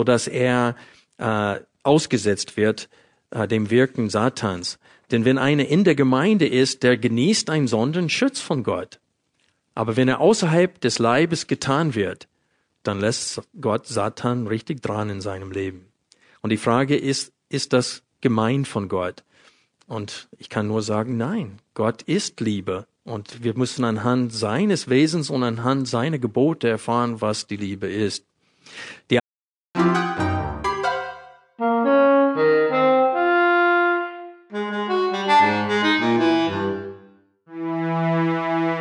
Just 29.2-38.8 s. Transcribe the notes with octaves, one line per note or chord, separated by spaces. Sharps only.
F3 C4 E4 F4 G4
F#5 G5 D#6 F#6 G#6
F#2 B2 D#4 G5
D2
G4 B5 G#6 C7
C5 F5 F#5 B5
A#3
C#4
D#3
C4
F4
G#3
G#3
F#4
G3
D4
G#2
G#3
D#4
A#2
E3
G2
E3